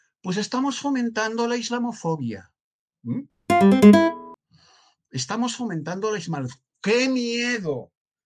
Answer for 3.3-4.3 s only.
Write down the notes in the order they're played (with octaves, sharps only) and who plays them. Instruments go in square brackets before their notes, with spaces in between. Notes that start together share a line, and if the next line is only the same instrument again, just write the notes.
[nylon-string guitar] F4
G3
C4
G#3
E4